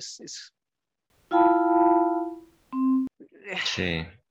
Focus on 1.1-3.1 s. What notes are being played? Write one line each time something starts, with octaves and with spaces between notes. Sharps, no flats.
E4 F4 F5 G5 A5 B5
C4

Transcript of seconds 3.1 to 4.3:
Sí.